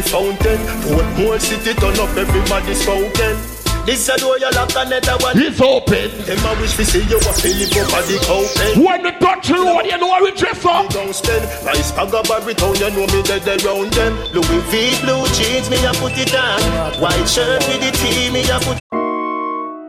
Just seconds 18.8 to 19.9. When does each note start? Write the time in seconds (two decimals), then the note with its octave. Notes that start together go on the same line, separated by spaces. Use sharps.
18.92 A#3 D#4 F#4 E5 C6 C#6 C7